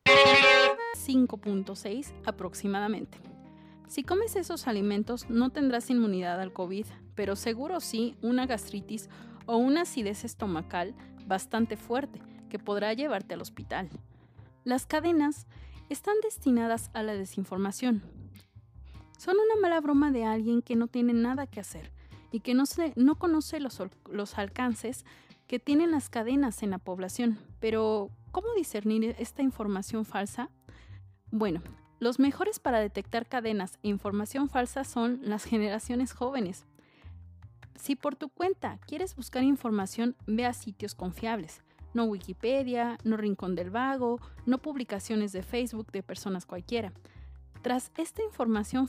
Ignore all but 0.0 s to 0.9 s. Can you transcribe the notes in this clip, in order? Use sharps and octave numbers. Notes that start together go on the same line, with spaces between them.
C4 G#4 C#5 G#5
C#4
C4
C#4
C4 G#4 C#5 G#5
A#4